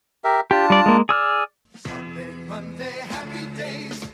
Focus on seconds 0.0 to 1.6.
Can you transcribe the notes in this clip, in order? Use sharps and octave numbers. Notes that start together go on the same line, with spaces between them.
G4 A#4 E5
D4 F4 G4 A5
G3 D5
G#3 A#3
G#4 D5 E6 F6